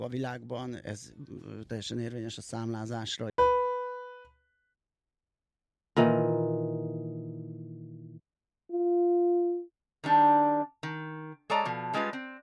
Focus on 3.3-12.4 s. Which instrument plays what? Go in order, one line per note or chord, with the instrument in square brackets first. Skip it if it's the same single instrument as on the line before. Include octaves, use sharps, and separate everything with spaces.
[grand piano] B4
[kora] A#2 D#3 E3
[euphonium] F4
[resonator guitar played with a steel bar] D#3 G3 D4
D#3
G#3 A4 C#5 D5 A#5
B2 F3
G3 G#3 C#4 F4 B4
C4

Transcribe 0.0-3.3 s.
a világban. Ez teljesen érvényes a számlázásra